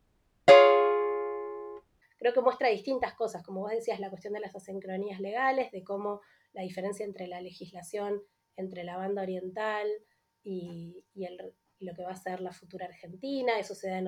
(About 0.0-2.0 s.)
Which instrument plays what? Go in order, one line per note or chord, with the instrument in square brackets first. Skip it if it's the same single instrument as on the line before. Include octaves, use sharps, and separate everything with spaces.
[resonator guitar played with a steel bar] F4 G#4 C#5 F5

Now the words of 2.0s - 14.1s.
creo que muestra distintas cosas, como vos decías, la cuestión de las asincronías legales, de cómo la diferencia entre la legislación entre la banda oriental y, el, y lo que va a ser la futura Argentina, eso se da en